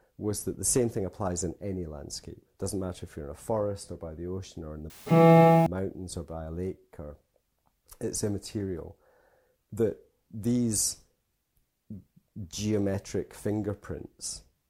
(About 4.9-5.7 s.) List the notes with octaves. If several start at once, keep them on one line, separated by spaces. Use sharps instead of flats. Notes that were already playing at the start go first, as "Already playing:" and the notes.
E3